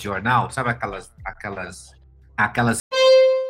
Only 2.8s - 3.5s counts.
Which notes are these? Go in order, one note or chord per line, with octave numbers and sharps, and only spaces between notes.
C5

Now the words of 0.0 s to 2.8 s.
jornal, sabe aquelas, aquelas, aquelas